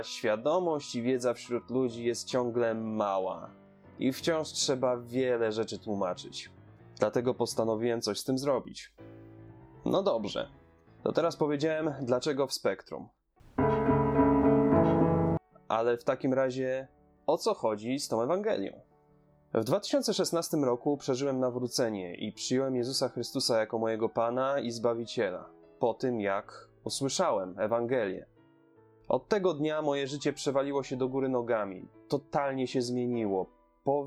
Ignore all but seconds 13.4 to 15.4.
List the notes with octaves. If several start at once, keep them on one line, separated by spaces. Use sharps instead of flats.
C#2 C#3 A3
C#2 C#3 A3
C#2 C#3 A3
C#2 C#3 A3
F#1 F#2 E3 A3 E4
F#1 F#2 E3 A3 E4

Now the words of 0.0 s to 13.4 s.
świadomość i wiedza wśród ludzi jest ciągle mała i wciąż trzeba wiele rzeczy tłumaczyć. Dlatego postanowiłem coś z tym zrobić. No dobrze, to teraz powiedziałem, dlaczego w spektrum.